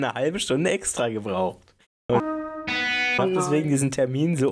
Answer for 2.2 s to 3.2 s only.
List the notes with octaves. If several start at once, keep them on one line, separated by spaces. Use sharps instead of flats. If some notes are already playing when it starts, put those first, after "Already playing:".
Already playing: D#4
B3